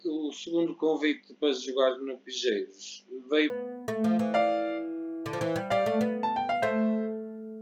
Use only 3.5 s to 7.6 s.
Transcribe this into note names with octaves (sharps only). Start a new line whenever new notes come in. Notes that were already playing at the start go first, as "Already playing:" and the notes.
Already playing: B3
A3
F3
E3
D5 F5
D3
F3
E3
G3
G3 D5 F5
A3
B3
A5
G5
F5
A3 C5 E5